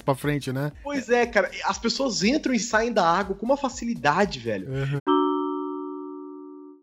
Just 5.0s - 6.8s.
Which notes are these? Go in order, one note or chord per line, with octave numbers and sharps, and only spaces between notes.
D4 F#4 A#5 D6 E6 G7